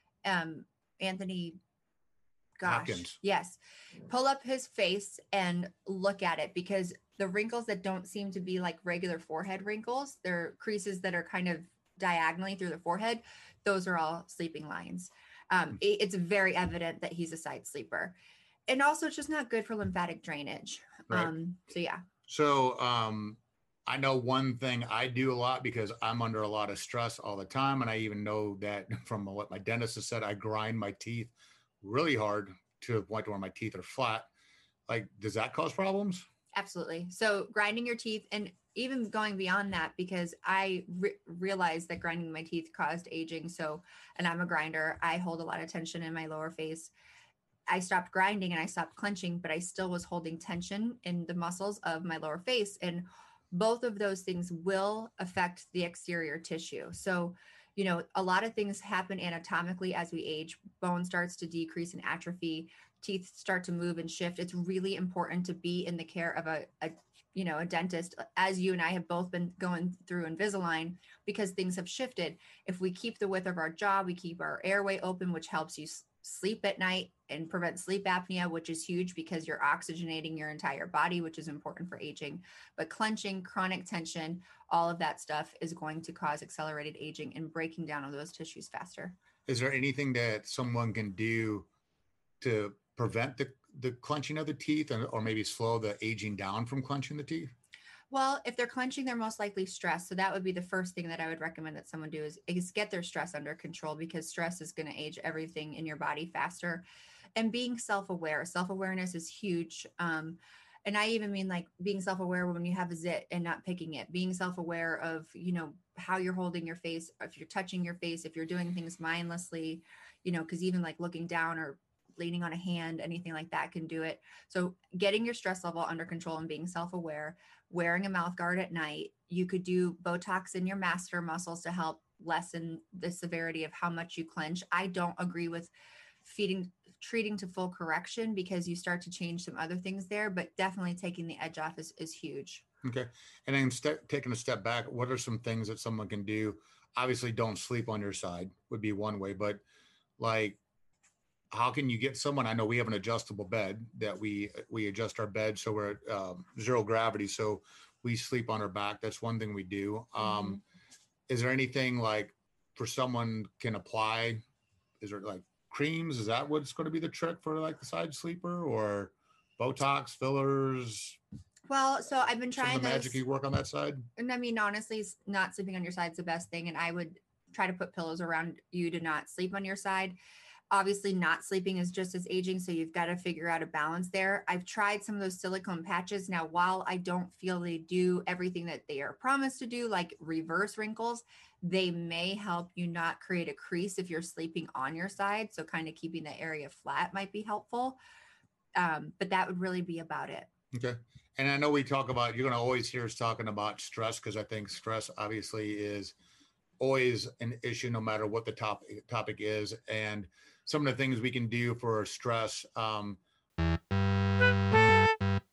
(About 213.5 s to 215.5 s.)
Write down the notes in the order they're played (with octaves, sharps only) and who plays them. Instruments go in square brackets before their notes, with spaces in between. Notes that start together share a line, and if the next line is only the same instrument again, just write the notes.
[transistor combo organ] E2
G2
[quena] B4
[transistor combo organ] A2 [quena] A4
[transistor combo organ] G2
G2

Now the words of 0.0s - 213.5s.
Um, Anthony. Gosh, Hopkins. yes. Pull up his face and look at it because the wrinkles that don't seem to be like regular forehead wrinkles, they're creases that are kind of diagonally through the forehead. Those are all sleeping lines. Um, it- it's very evident that he's a side sleeper. And also, it's just not good for lymphatic drainage. Right. Um, so, yeah. So um, I know one thing I do a lot because I'm under a lot of stress all the time, and I even know that from what my dentist has said, I grind my teeth really hard to the point where my teeth are flat. Like, does that cause problems? Absolutely. So grinding your teeth and even going beyond that, because I re- realized that grinding my teeth caused aging. So, and I'm a grinder, I hold a lot of tension in my lower face. I stopped grinding and I stopped clenching, but I still was holding tension in the muscles of my lower face. And both of those things will affect the exterior tissue. So, you know, a lot of things happen anatomically as we age. Bone starts to decrease and atrophy, teeth start to move and shift. It's really important to be in the care of a, a you know, a dentist, as you and I have both been going through Invisalign because things have shifted. If we keep the width of our jaw, we keep our airway open, which helps you sleep at night and prevent sleep apnea, which is huge because you're oxygenating your entire body, which is important for aging. But clenching, chronic tension, all of that stuff is going to cause accelerated aging and breaking down of those tissues faster. Is there anything that someone can do to prevent the, the clenching of the teeth and, or maybe slow the aging down from clenching the teeth? Well, if they're clenching, they're most likely stressed. So that would be the first thing that I would recommend that someone do is, is get their stress under control because stress is going to age everything in your body faster. And being self-aware, self-awareness is huge. Um, and I even mean like being self-aware when you have a zit and not picking it, being self-aware of, you know, how you're holding your face, if you're touching your face, if you're doing things mindlessly, you know, because even like looking down or leaning on a hand, anything like that can do it. So, getting your stress level under control and being self aware, wearing a mouth guard at night. You could do Botox in your masseter muscles to help lessen the severity of how much you clench. I don't agree with feeding treating to full correction because you start to change some other things there but definitely taking the edge off is, is huge okay and then st- taking a step back what are some things that someone can do obviously don't sleep on your side would be one way but like how can you get someone? I know we have an adjustable bed that we we adjust our bed so we're at um, zero gravity, so we sleep on our back. That's one thing we do. Um, mm-hmm. Is there anything like for someone can apply? Is there like creams? Is that what's going to be the trick for like the side sleeper or Botox fillers? Well, so I've been trying to magic you work on that side. And I mean, honestly, not sleeping on your side is the best thing. And I would try to put pillows around you to not sleep on your side obviously not sleeping is just as aging so you've got to figure out a balance there. I've tried some of those silicone patches. Now while i don't feel they do everything that they are promised to do like reverse wrinkles they may help you not create a crease if you're sleeping on your side so kind of keeping the area flat might be helpful. Um, but that would really be about it. Okay. And i know we talk about you're going to always hear us talking about stress because i think stress obviously is always an issue no matter what the topic topic is. And some of the things we can do for stress um,